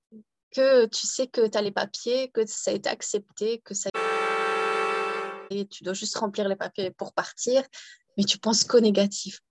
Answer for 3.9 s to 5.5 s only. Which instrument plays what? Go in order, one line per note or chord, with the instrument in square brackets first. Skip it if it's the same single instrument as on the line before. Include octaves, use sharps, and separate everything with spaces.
[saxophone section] F3 G3 G#3 C#4 G4 A4